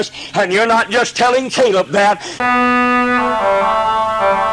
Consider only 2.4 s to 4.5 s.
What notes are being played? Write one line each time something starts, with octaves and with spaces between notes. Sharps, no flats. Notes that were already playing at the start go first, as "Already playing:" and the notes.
Already playing: B3
A3
G3
A3
A3
A3
G3
A3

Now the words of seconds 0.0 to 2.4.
us, and you're not just telling Caleb that,